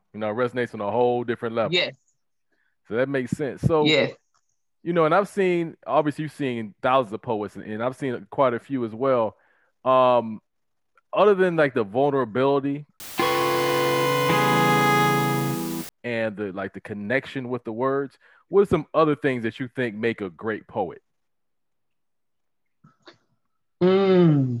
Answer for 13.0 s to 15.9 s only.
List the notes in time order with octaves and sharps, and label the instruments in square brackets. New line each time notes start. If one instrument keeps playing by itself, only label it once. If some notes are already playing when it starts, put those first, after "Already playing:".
[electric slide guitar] C#3 A4 G5 [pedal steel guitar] F4 C#6 [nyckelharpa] B4 C6
[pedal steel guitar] E3 G3 B3 [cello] G#4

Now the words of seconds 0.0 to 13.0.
You know, resonates on a whole different level. Yes. So that makes sense. So yes. You know, and I've seen obviously you've seen thousands of poets and, and I've seen quite a few as well. Um, other than like the vulnerability